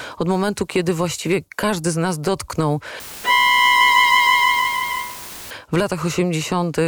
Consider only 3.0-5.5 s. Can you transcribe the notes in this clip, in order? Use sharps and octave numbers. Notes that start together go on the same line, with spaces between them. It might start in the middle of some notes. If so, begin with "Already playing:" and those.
B5 C6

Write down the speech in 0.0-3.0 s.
od momentu, kiedy właściwie każdy z nas dotknął